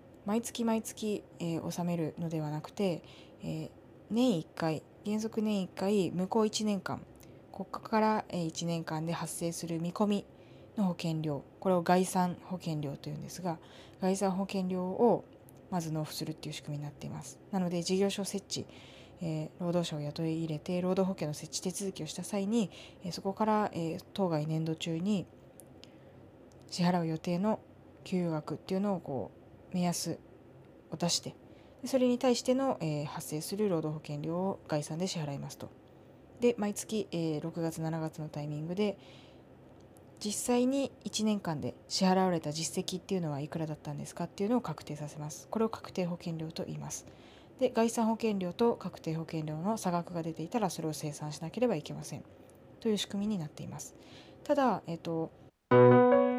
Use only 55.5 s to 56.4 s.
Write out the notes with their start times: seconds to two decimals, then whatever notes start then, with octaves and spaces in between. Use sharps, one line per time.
55.71 B2 B3
55.91 B3
56.12 C#5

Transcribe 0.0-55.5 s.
毎月毎月、えー、納めるのではなくて、えー、年1回原則年1回向こう1年間 国家から1年間で発生する見込み の保険料これを概算保険料というんですが概算保険料をまず納付するっていう仕組みになっています。なので事業所設置、えー、労働者を雇い入れて労働保険の設置手続きをした際に、えー、そこから、えー、当該年度中に支払う予定の給与額っていうのをこう目安を出してそれに対しての、えー、発生する労働保険料を概算で支払いますと。で毎月、えー、6月7月のタイミングで 実際に1年間で支払われた実績っていうのはいくらだったんですかっていうのを確定させます。これを確定保険料と言います。で概算保険料と確定保険料の差額が出ていたらそれを清算しなければいけません。という仕組みになっています。ただ、えっ、ー、と